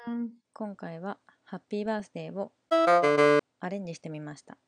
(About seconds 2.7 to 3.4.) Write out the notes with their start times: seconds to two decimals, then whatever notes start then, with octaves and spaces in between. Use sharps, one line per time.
2.72 E4
2.87 F3
3.03 D3
3.18 D3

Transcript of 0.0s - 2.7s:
今回はハッピーバースデーを